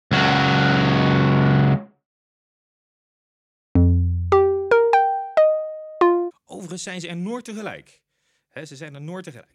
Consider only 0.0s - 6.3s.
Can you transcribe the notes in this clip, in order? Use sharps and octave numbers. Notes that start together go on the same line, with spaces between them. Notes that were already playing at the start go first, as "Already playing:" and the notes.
C#2 F#3
F2
G4
A#4
G5
D#5
F4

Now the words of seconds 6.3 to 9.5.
Overigens zijn ze er nooit tegelijk. Ze zijn er nooit tegelijk.